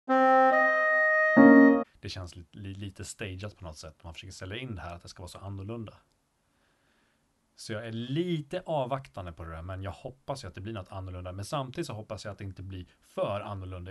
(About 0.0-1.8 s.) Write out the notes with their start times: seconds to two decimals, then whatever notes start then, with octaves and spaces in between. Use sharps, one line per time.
0.09 C4
0.52 D#5
1.36 A#3 C#4